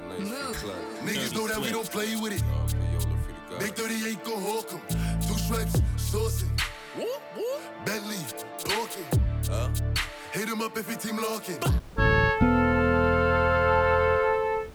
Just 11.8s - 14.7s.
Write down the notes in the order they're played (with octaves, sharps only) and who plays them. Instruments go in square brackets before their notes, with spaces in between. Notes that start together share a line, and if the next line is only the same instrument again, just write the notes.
[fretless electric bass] D1 A1 [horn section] A4 [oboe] C#5
[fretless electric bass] E1 B3 [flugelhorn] C5 [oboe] F5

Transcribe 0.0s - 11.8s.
Niggas know that we don't play with it. Big 38 go hawk 'em. Two shreds, saucing. Bentley, talking. Hit him up if he team locking.